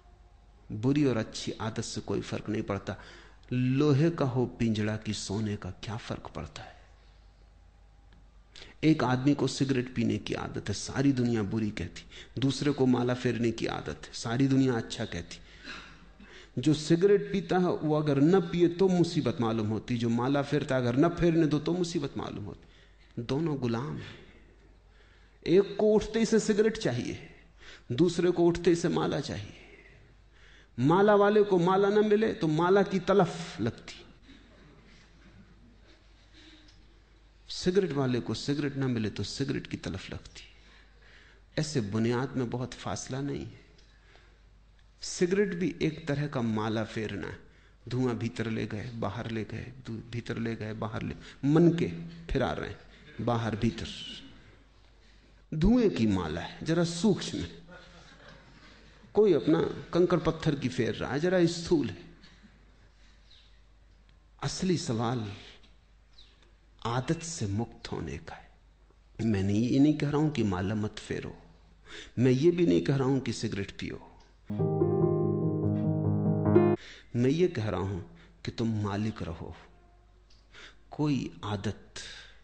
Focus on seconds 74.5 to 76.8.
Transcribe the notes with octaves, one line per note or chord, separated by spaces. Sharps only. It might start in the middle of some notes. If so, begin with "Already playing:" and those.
Already playing: G#2
D#3 G4
G#2 F4
G4
D#3 F4
G#2
D#3
G#2
D#3
G#2
D#3
G#2
F4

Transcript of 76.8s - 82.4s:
मैं ये कह रहा हूँ कि तुम मालिक रहो। कोई आदत